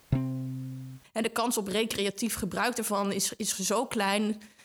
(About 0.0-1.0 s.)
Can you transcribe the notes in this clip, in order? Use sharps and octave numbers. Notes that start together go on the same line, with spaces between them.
C3 C4